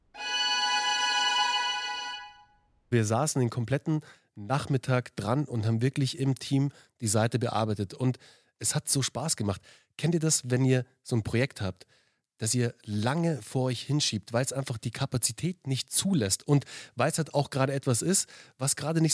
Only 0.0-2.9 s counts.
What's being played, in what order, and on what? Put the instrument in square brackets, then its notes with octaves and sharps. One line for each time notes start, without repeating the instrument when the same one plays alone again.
[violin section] G#5 B5 F#6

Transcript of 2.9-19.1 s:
wir saßen den kompletten Nachmittag dran und haben wirklich im Team die Seite bearbeitet und es hat so Spaß gemacht. Kennt ihr das, wenn ihr so ein Projekt habt? Dass ihr lange vor euch hinschiebt, weil es einfach die Kapazität nicht zulässt und weil es halt auch gerade etwas ist, was gerade nicht